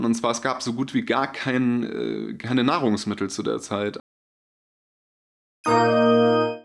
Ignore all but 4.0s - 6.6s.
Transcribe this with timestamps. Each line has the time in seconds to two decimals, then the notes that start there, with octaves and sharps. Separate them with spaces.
5.64 A#2 A#3 D#4 G6 D#7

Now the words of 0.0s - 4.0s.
Und zwar, es gab so gut wie gar kein, äh, keine Nahrungsmittel zu der Zeit.